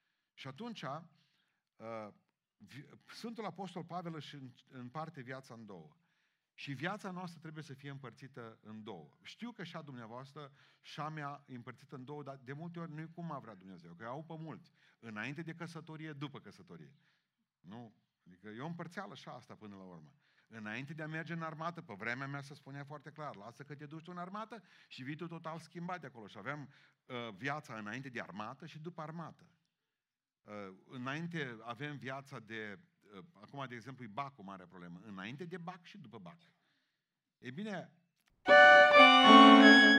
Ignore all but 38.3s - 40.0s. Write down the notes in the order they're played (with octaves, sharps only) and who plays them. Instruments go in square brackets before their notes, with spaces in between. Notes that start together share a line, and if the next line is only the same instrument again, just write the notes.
[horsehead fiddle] D5 [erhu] F#5
[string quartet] C4 F#5 [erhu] D6
[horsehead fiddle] A3 C#4 [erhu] C#6
[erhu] G#6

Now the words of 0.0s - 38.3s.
Și atunci, uh, Sfântul Apostol Pavel își împarte viața în două. Și viața noastră trebuie să fie împărțită în două. Știu că și a dumneavoastră și a mea e împărțită în două, dar de multe ori nu e cum a vrea Dumnezeu, că au pe mulți. Înainte de căsătorie, după căsătorie. Nu, Adică e o împărțeală și asta până la urmă. Înainte de a merge în armată, pe vremea mea se spunea foarte clar, lasă că te duci tu în armată și vii tu total schimbat de acolo. Și aveam uh, viața înainte de armată și după armată. Uh, înainte avem viața de, uh, acum de exemplu e bacul mare problemă, înainte de bac și după bac. E bine,